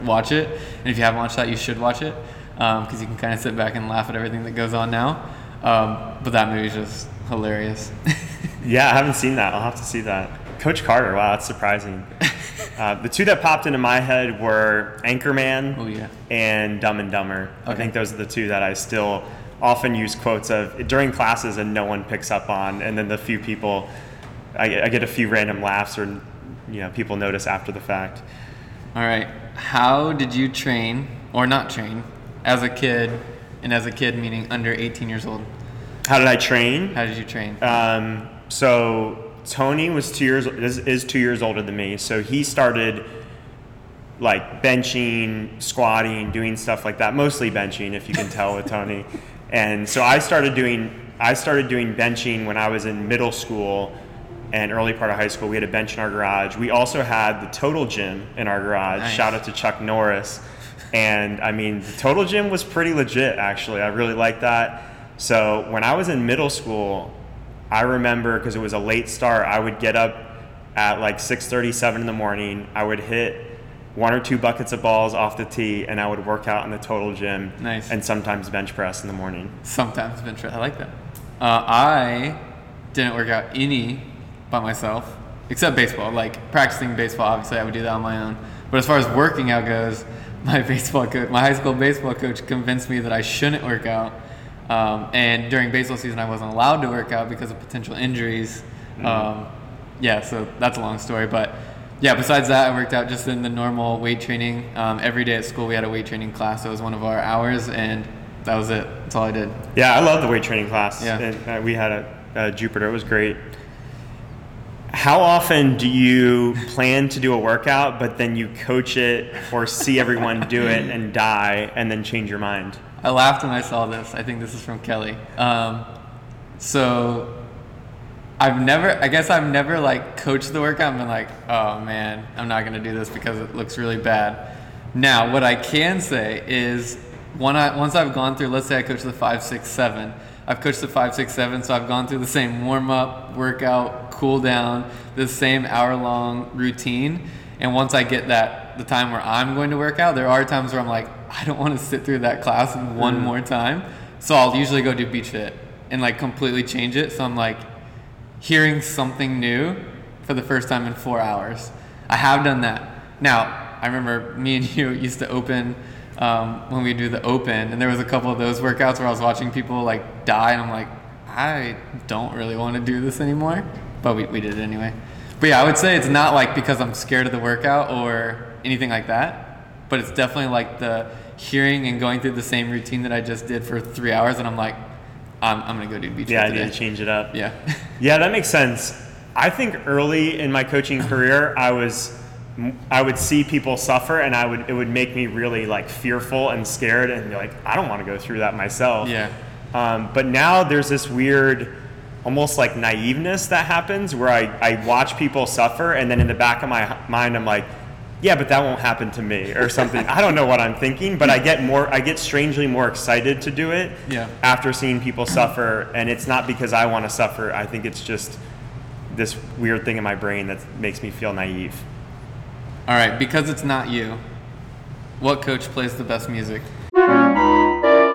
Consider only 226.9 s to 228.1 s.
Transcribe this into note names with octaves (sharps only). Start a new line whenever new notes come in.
F4 F#4
A#2 G3 A#3 C#4
C#2 D#4 B5
C#4 E4 F4 A#4 D5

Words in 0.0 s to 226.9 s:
watch it. And if you haven't watched that, you should watch it because you can kind of sit back and laugh at everything that goes on now. Um, but that movie's just hilarious. Yeah, I haven't seen that. I'll have to see that. Coach Carter. Wow, that's surprising. Uh, the two that popped into my head were Anchorman oh yeah. and Dumb and Dumber. I think those are the two that I still often use quotes of during classes and no one picks up on, and then the few people, I, I get a few random laughs or you know people notice after the fact. All right. How did you train or not train as a kid? And as a kid, meaning under 18 years old. How did I train? How did you train? Um, so Tony was two years is, is two years older than me, so he started like benching, squatting, doing stuff like that. Mostly benching, if you can tell with Tony. And so I started doing I started doing benching when I was in middle school and early part of high school. We had a bench in our garage. We also had the Total Gym in our garage. Nice. Shout out to Chuck Norris. And I mean, the Total Gym was pretty legit, actually. I really liked that. So when I was in middle school, I remember because it was a late start, I would get up at like 6:30, 7 in the morning. I would hit one or two buckets of balls off the tee, and I would work out in the Total Gym. Nice. And sometimes bench press in the morning. Sometimes bench press. I like that. Uh, I didn't work out any by myself, except baseball. Like practicing baseball, obviously I would do that on my own. But as far as working out goes, my baseball coach, my high school baseball coach, convinced me that I shouldn't work out. Um, and during baseball season, I wasn't allowed to work out because of potential injuries. Um, yeah, so that's a long story, but yeah. Besides that, I worked out just in the normal weight training. Um, every day at school, we had a weight training class. That was one of our hours, and that was it. That's all I did. Yeah, I love the weight training class. Yeah. And, uh, we had a, a Jupiter. It was great. How often do you plan to do a workout, but then you coach it or see everyone do it and die and then change your mind? I laughed when I saw this. I think this is from Kelly. Um, so I've never, I guess I've never like coached the workout and been like, oh man, I'm not gonna do this because it looks really bad. Now, what I can say is, I, once I've gone through, let's say I coach the five, six, seven. I've coached the five, six, seven, so I've gone through the same warm up, workout, cool down, the same hour long routine. And once I get that, the time where I'm going to work out, there are times where I'm like, I don't want to sit through that class one Mm. more time. So I'll usually go do beach fit and like completely change it. So I'm like hearing something new for the first time in four hours. I have done that. Now, I remember me and you used to open um, when we do the open, and there was a couple of those workouts where I was watching people like die, and I'm like, I don't really want to do this anymore. But we, we did it anyway. But yeah, I would say it's not like because I'm scared of the workout or anything like that, but it's definitely like the hearing and going through the same routine that I just did for three hours, and I'm like, I'm, I'm gonna go do beach Yeah, I fit need today. to change it up. Yeah. Yeah, that makes sense. I think early in my coaching career, I was I would see people suffer and I would it would make me really like fearful and scared and be like I don't want to go through that myself. Yeah. Um, but now there's this weird almost like naiveness that happens where I, I watch people suffer and then in the back of my mind I'm like yeah, but that won't happen to me or something. I don't know what I'm thinking, but I get more I get strangely more excited to do it Yeah. after seeing people suffer and it's not because I want to suffer. I think it's just this weird thing in my brain that makes me feel naive. All right, because it's not you. What coach plays the best music?